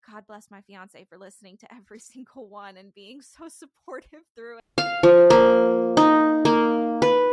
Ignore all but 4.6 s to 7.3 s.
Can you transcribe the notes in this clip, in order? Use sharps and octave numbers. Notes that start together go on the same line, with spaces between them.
F5
F3
A#3
D#4
A#3
B4